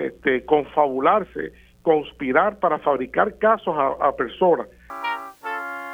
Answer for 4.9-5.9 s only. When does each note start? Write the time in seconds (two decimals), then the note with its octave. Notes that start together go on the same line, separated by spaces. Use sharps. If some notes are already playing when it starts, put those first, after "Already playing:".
Already playing: C#4 E4 G4
5.02 A#4
5.42 C#4 F4 A4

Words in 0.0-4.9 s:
Este, confabularse, conspirar para fabricar casos a, personas,